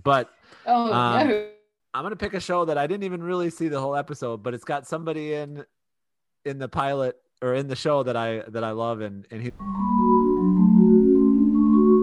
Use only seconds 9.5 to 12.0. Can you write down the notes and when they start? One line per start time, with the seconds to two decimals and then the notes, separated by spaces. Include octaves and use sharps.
9.59 G3 C#6
9.69 C6
9.75 A#5
9.79 A#3 B5
9.89 A#5
9.98 F#4 B5
10.18 D4 C6
10.37 F#3 C6
10.56 A3 A#5
10.76 F#4
10.96 C#4
11.15 A3 C6
11.34 D4
11.54 A3 C#6
11.66 C6
11.73 F#4 C#6